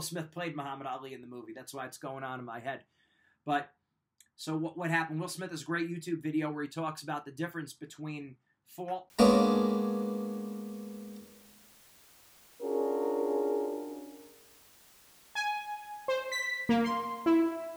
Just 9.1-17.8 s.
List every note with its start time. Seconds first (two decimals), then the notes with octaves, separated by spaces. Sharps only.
9.19 G#3 A#3 B3 C#4 D4
12.62 C#4 D4 F4 F#4 G#4 A#4
15.35 G#5
16.08 C5
16.32 B6
16.69 A#3
16.84 C6
17.26 E4